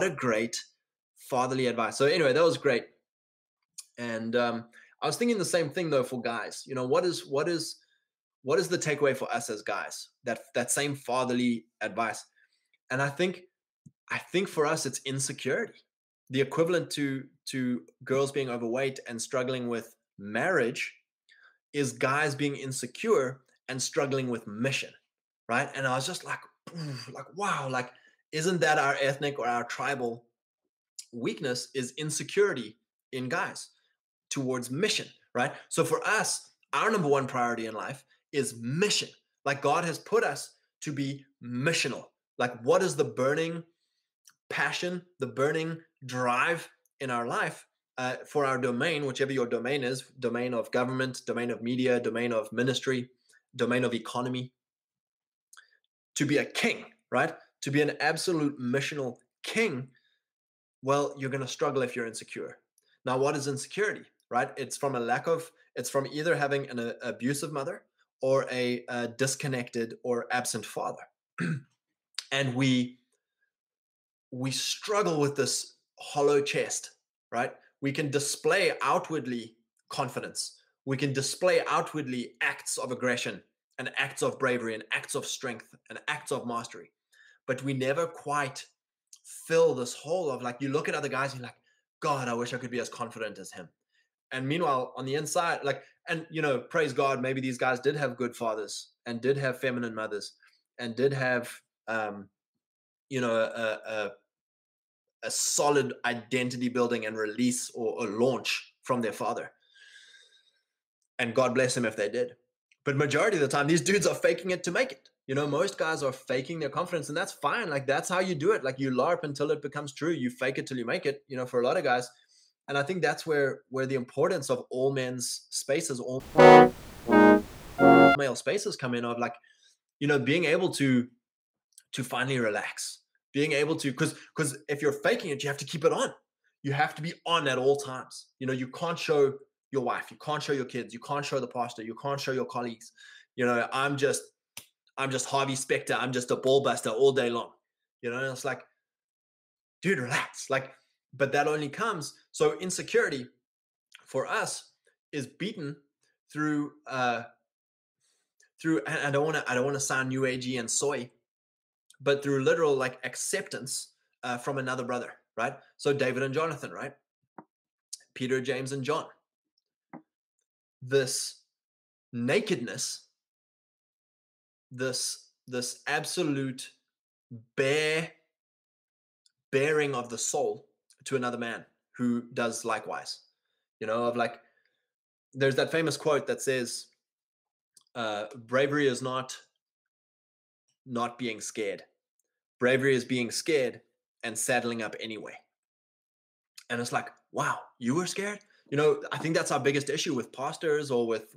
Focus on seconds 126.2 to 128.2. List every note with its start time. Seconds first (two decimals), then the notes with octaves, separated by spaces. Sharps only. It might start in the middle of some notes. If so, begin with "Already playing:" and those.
126.36 D#3 F#3 B3
127.07 A#2 G#3 D#4
127.79 C#3 F#3 A#3 C#4 F4 F5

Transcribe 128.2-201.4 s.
male spaces, come in. Of like, you know, being able to to finally relax, being able to because because if you're faking it, you have to keep it on. You have to be on at all times. You know, you can't show your wife, you can't show your kids, you can't show the pastor, you can't show your colleagues. You know, I'm just I'm just Harvey Specter. I'm just a ball buster all day long. You know, and it's like, dude, relax. Like, but that only comes. So insecurity for us is beaten through uh through I don't want to I don't want to sound new agey and soy, but through literal like acceptance uh, from another brother, right? So David and Jonathan, right? Peter, James, and John. This nakedness this this absolute bare bearing of the soul to another man who does likewise you know of like there's that famous quote that says uh, bravery is not not being scared bravery is being scared and saddling up anyway and it's like wow you were scared you know i think that's our biggest issue with pastors or with